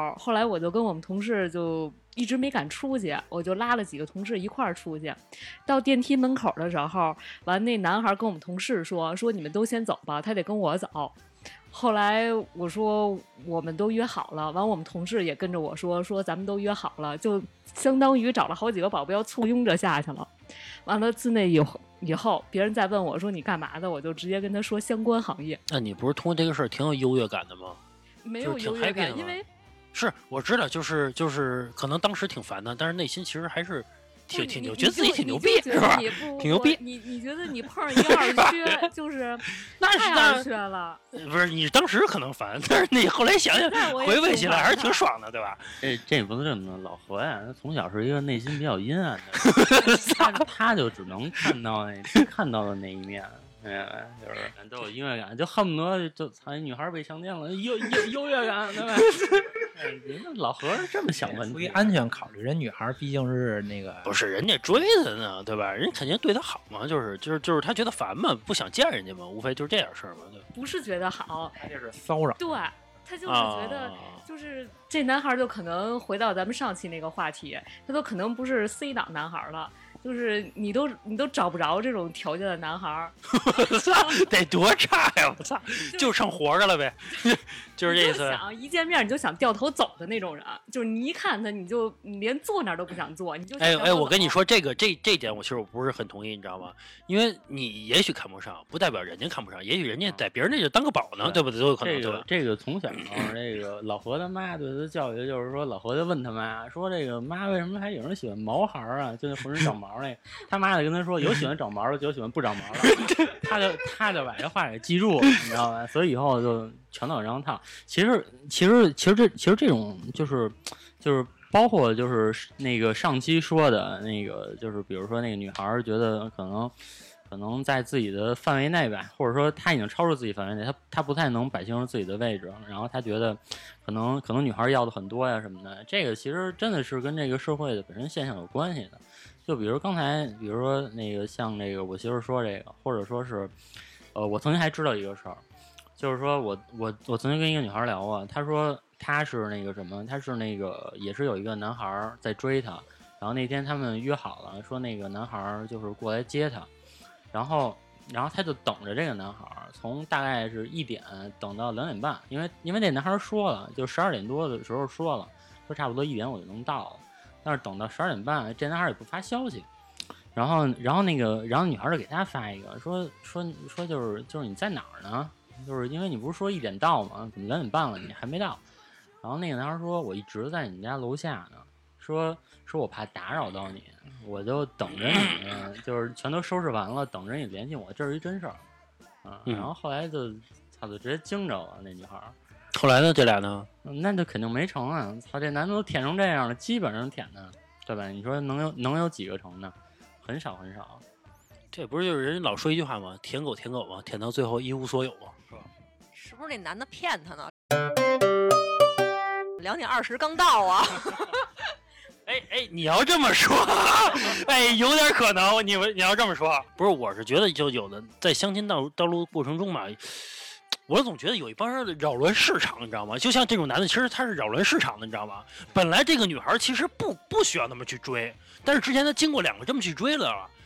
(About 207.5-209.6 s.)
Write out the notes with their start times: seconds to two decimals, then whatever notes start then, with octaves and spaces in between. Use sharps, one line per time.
207.71 D3
207.97 C4
208.21 G3
208.51 D#5
208.80 D5
208.98 G4